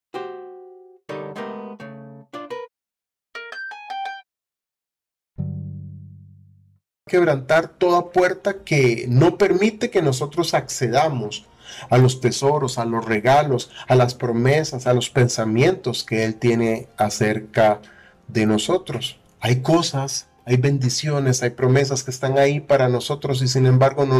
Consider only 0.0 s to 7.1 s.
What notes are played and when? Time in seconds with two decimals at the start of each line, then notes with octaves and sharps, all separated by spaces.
0.14 F#4 G4 C5
1.09 D3 G3 D#4 A4 A#4 C#5
1.36 G#3 A3 B3 G4 A#4
1.80 C#3 A3
2.33 D4 F4 D5
2.50 A#4 B4
3.35 A#4
3.52 G6
3.71 G#5
3.90 G5
4.05 G5
5.38 G2 D3 F#3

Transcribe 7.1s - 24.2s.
quebrantar toda puerta que no permite que nosotros accedamos a los tesoros, a los regalos, a las promesas, a los pensamientos que Él tiene acerca de nosotros. Hay cosas, hay bendiciones, hay promesas que están ahí para nosotros y sin embargo no